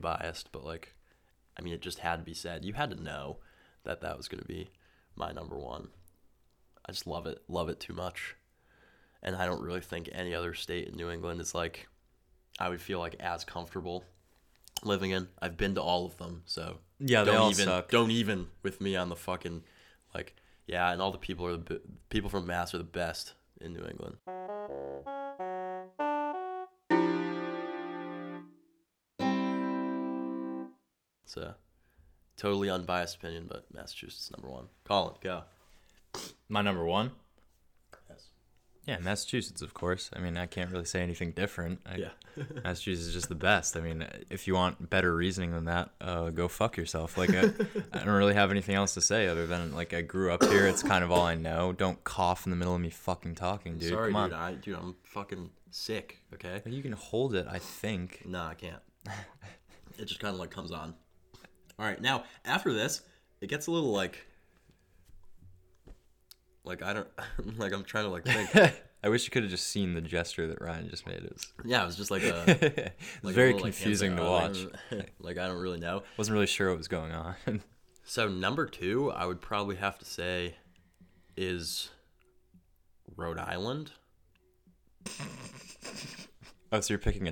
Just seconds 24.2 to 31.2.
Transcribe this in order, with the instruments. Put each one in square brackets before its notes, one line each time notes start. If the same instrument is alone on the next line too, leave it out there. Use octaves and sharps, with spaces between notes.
[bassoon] F#3
G#3
C#2
C#4
F#3
D4
F#4
[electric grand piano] F3 D4 G4 [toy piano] E4 F4 G5
[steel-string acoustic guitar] G3 C4 E4